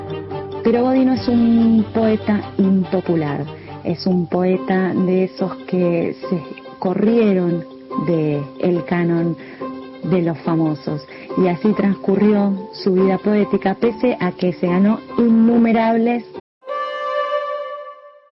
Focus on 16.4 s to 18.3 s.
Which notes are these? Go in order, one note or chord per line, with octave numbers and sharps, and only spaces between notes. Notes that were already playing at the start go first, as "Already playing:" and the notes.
C5 D5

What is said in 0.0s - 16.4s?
Pero Godino es un poeta impopular, es un poeta de esos que se corrieron de el canon de los famosos y así transcurrió su vida poética pese a que se ganó innumerables